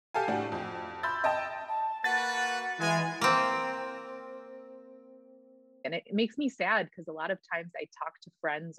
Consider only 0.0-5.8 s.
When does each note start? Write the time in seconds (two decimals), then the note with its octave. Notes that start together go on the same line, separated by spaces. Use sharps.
0.14 G4 A4 F5 G#5
0.28 A2 D4 F#4
0.52 F2
1.03 B5 C6 E6 G6 A6
1.24 D#5 G5 A5 A6
1.69 A5
2.04 A#3 F#4 B4 F#5 A6
2.80 E3 G#3 G#5
3.21 A#3 C4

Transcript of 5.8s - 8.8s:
And it, it makes me sad because a lot of times I talk to friends